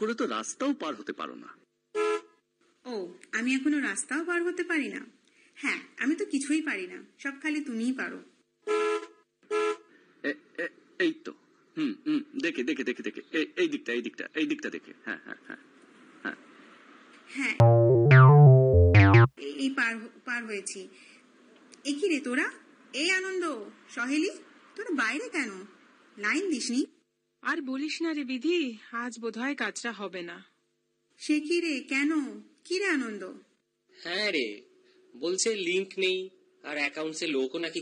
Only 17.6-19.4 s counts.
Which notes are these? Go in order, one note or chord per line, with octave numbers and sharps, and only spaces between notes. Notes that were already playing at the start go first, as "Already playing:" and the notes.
Already playing: A#2
C3
A#2
D3
C3
D3
C3
F2
G#2
G2
A#2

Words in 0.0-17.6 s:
করে তো রাস্তাও পার হতে পারো না। ও আমি এখনও রাস্তাও পার হতে পারি না? হ্যাঁ আমি তো কিছুই পারি না। সব খালি তুমিই পারো। এই তো। হুম হুম দেখে দেখে দেখে দেখে। এই- দিকটা এই দিকটা এই দিকটা দেখে। হ্যাঁ হ্যাঁ হ্যাঁ হ্যাঁ। হ্যাঁ